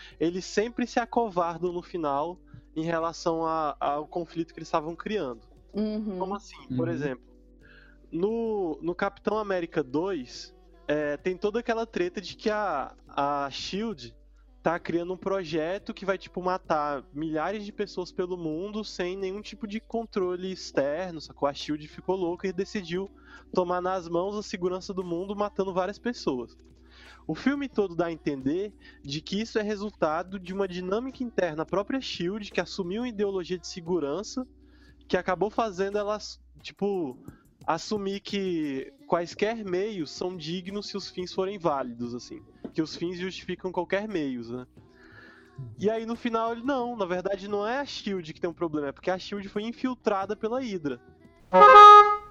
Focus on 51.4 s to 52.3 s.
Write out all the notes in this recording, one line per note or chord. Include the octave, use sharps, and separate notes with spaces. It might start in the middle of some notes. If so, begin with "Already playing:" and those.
F#3
G#4
C5
G#4